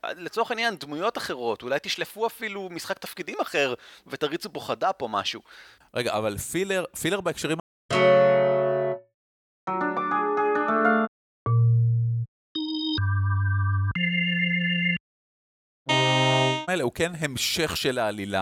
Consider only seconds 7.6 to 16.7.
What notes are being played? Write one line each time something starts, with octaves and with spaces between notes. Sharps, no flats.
C#3 F#3 A3
F#3
D4
D6
G#4
G#4
D4
A3
F5
A#2
D#4
G2
F3
C3 D#4